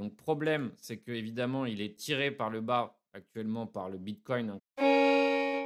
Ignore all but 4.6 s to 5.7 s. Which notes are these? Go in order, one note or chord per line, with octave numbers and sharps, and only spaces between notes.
C#4 A#4